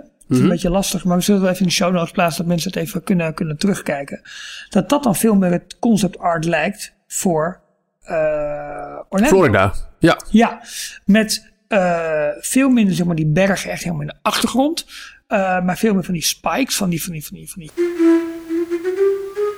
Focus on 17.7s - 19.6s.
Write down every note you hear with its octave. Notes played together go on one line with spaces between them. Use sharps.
F4
E4
E4
F4
F4
F#4
G4
G#4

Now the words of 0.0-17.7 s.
Dat is een beetje lastig, maar we zullen het wel even in de show notes plaatsen dat mensen het even kunnen, kunnen terugkijken. Dat dat dan veel meer het concept art lijkt voor Orlando. Florida. Ja. Ja, met eh, veel minder zeg maar, die bergen echt helemaal in de achtergrond. Eh, maar veel meer van die spikes, van die, van die, van die, van die